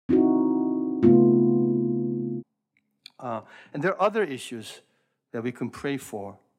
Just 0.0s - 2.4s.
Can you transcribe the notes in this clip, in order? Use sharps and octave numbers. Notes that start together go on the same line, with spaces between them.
C4 D#4 E4 F#4
C#3 A3 B3 F4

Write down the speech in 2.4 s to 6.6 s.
Uh, and there are other issues that we can pray for